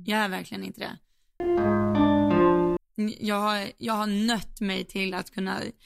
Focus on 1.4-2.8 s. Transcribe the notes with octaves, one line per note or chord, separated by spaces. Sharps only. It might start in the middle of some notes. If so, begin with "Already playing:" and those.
Already playing: F4
G#2
D4
F3